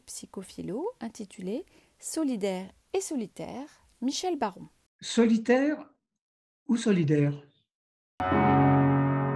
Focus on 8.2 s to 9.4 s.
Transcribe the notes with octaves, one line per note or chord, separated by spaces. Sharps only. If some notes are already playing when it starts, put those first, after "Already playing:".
Already playing: F#2 F#5
C#3 G#3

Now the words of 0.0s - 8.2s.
psychophilo intitulée Solidaire et solitaire, Michel Baron. Solitaire ou solidaire?